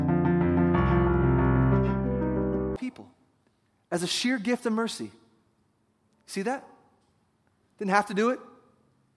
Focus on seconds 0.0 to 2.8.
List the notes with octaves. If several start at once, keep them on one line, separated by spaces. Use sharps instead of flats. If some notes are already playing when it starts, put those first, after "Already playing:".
Already playing: F2 D3
F3
F3
F2
F3
C2
F3
C2
C3
C2
C3
G3
G3
B3
D#4
G3
G3